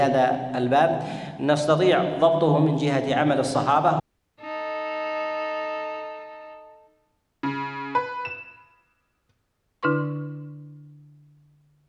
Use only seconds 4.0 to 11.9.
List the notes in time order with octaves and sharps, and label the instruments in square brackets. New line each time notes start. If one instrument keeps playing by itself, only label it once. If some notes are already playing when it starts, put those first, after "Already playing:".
[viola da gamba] D#4 A4
[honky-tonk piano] C#3
B4
E7
[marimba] D3 D4 E4 B4 C6 C#6